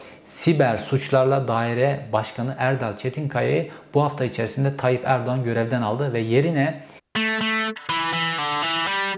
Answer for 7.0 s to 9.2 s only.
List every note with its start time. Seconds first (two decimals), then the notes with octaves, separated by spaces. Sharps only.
7.16 A3
7.41 A3
7.89 E3
8.13 E3
8.38 D3
8.62 E3
8.87 G3